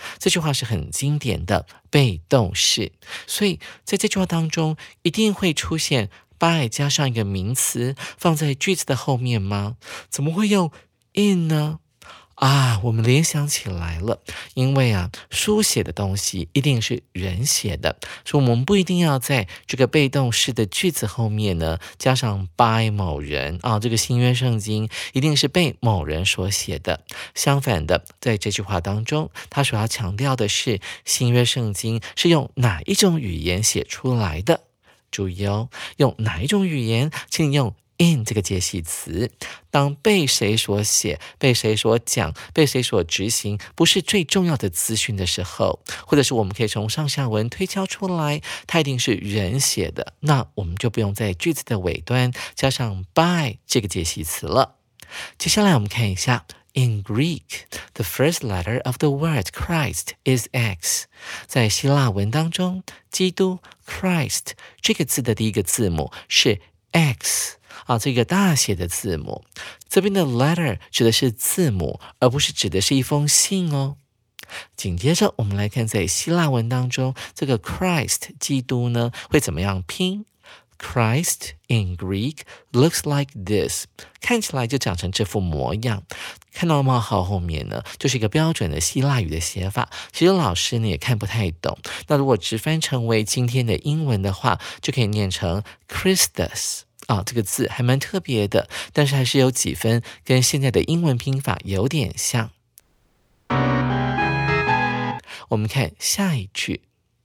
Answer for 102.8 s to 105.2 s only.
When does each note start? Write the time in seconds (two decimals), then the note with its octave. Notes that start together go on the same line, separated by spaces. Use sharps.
103.50 C2 A#3 B3 C#4 D4 E6
103.90 G#3 G4
104.18 C#2 E3 G#5
104.48 E2 G#4 A#5 E6
104.67 B2 G#3 G5 A5 G#6